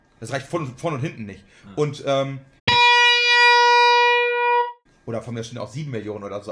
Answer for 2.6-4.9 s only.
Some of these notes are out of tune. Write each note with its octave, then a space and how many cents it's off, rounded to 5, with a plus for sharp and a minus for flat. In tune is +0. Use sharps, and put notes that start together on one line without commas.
B4 -40